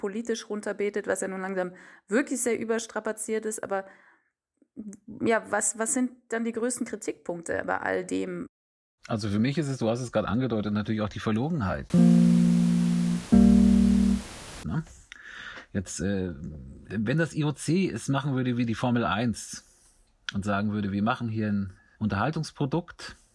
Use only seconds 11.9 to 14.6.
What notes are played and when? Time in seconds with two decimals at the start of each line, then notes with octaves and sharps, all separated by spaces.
11.94 F3 A#3
13.32 B1 G3 A#3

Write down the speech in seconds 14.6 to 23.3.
Ne? Jetzt, äh, wenn das IOC es machen würde wie die Formel 1 und sagen würde, wir machen hier ein Unterhaltungsprodukt,